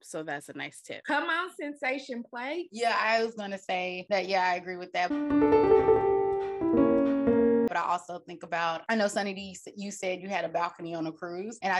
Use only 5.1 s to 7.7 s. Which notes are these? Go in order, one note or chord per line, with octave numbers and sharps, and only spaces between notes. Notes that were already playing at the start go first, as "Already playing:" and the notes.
Already playing: D4
D4
A4
A4
G4
A4
G4
A4
G4
E4
A#3
C#4
A#3